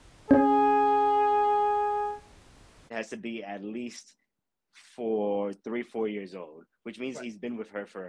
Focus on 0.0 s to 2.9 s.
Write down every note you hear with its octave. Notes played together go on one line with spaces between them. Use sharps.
C#4 G#4